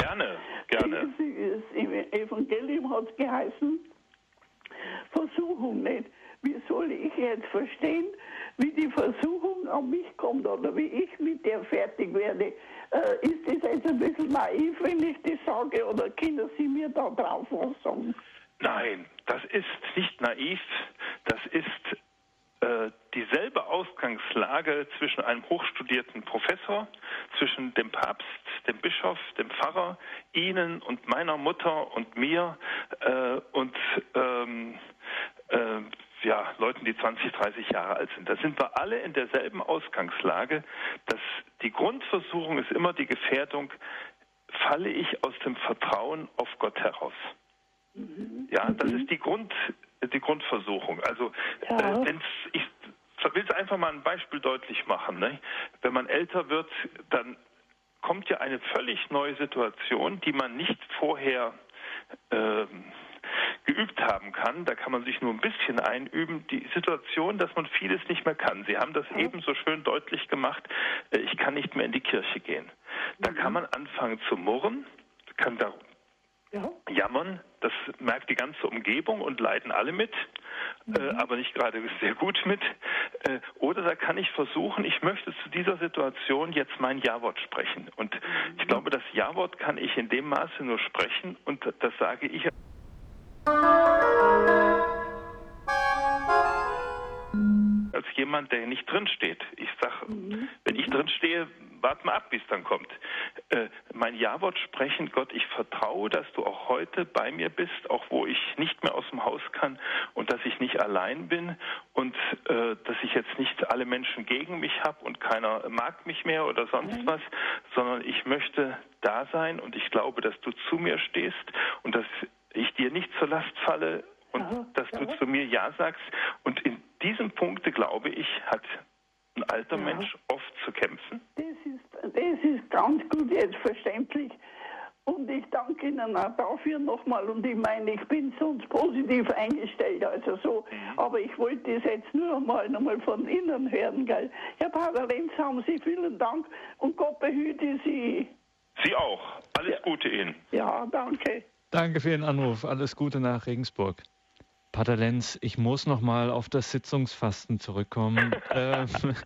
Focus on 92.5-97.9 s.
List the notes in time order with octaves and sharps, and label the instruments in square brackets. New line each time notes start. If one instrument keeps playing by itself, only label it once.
[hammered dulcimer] D4
E4
C#5
A#4
G#3
E4
[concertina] C#5 G5 G#5 C#6 D6
C#4
F4 F#4 G#4 C#5 F5
G#4 A5
B4
[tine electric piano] G#3